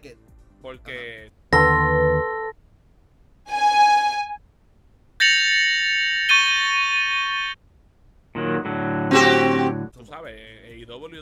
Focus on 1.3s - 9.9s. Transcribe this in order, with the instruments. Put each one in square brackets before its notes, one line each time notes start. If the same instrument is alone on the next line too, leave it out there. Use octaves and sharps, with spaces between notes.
[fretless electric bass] D#2 D3 [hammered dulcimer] A4 C6 [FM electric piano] B4 [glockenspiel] A#6
[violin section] G#5
[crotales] G6 A6 A#6 C#7 F7 F#7
C#6 G6 A6 D#7 G7
[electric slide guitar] A#2 D#3 F#3
A2 D3 F#3
[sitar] C4 F#4 G4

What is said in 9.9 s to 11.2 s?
tú sabes, AEW